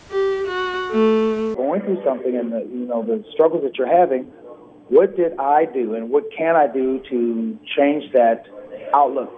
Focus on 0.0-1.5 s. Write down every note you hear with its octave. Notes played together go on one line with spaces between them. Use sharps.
G4
F#4
A3